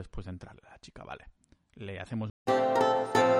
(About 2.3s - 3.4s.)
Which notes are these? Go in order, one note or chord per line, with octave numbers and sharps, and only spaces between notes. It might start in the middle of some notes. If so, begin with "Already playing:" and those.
D3 F3 A3 C4 G4
A#4
A4
A2 F3 C4 A4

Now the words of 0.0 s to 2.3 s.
después de entrar la chica, ¿vale? Le hacemos